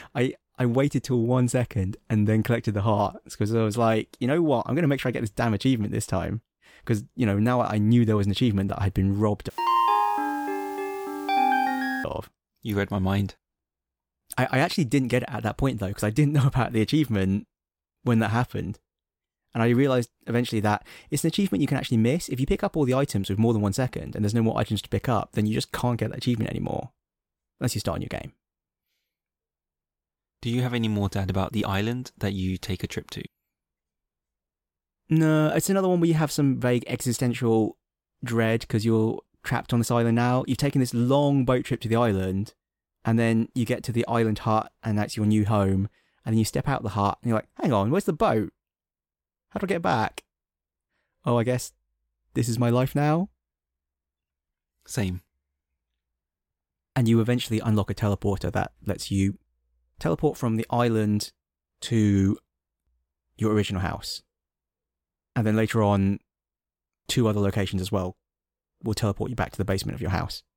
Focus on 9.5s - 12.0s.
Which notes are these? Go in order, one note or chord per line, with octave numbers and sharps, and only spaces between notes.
F4 A#5
C6
A#5
G#4 G#5
D4
G4
G4
D4
G5
C4 G#5
G6
C4 A#6
G#6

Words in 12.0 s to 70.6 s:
of. You read my mind. I, I actually didn't get it at that point though, because I didn't know about the achievement when that happened. And I realized eventually that it's an achievement you can actually miss. If you pick up all the items with more than one second and there's no more items to pick up, then you just can't get that achievement anymore. Unless you start a new game. Do you have any more to add about the island that you take a trip to? No, it's another one where you have some vague existential dread because you're trapped on this island now. You've taken this long boat trip to the island and then you get to the island hut and that's your new home. And then you step out the hut and you're like, hang on, where's the boat? How do I get back? Oh, I guess this is my life now. Same. And you eventually unlock a teleporter that lets you teleport from the island to your original house. And then later on, two other locations as well will teleport you back to the basement of your house.